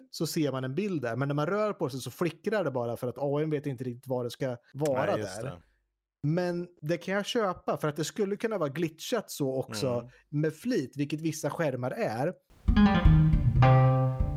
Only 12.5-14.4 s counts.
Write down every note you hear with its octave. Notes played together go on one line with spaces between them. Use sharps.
B3
G#3
G3
F3
D#3
D3
G#2
B2
C3
D3